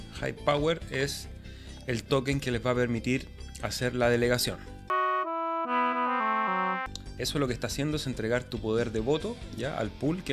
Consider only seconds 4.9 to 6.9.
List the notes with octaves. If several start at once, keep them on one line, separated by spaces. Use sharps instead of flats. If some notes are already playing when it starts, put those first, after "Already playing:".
Already playing: F#4 D#5
E4
B3 E4
B3
C4
A3
F#3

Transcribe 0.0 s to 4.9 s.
Hive Power es el token que les va a permitir hacer la delegación.